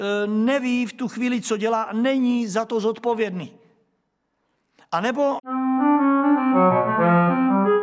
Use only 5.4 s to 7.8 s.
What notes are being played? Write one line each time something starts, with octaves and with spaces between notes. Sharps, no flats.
C4
D4
C#4
D4
C4
F#3
B2
A3
F3
C4
G3
G#4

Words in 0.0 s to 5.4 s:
neví v tu chvíli, co dělá a není za to zodpovědný. A nebo